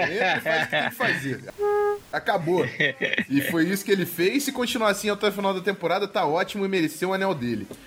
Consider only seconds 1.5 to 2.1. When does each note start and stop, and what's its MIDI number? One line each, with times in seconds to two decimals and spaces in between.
1.59 1.90 68